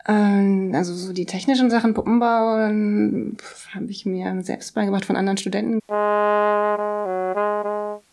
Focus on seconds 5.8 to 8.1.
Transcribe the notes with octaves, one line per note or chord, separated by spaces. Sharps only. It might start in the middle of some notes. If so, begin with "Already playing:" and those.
G#3
G#3
F#3
G#3
G#3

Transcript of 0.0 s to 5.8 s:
Ähm, also so die technischen Sachen, Puppenbau, habe ich mir selbst beigebracht, von anderen Studenten